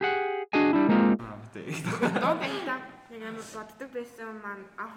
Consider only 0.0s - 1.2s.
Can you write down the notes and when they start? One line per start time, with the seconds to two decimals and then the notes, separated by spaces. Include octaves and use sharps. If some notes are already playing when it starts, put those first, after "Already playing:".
0.01 G4 G#4 F#5
0.53 D4 F#4 G#4 D#5 G#5
0.73 G3 D4 E4
0.88 G#3 A#3 C4 D#4 F4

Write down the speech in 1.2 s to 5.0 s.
ямар амтай. Дунд ангидаа нэг амар боддог байсан маань анх